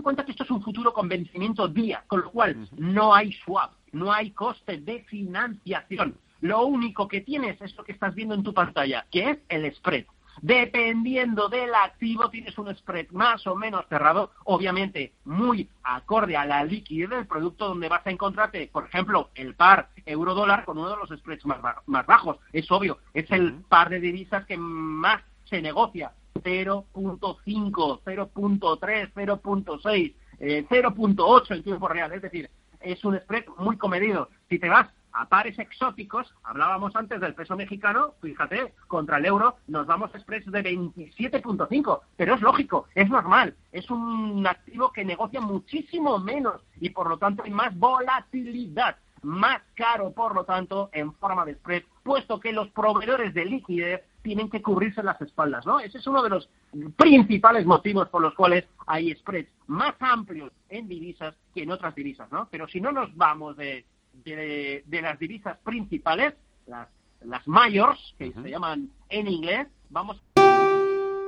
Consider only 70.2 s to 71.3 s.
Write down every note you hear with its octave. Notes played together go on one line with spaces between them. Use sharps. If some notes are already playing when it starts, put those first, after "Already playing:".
G4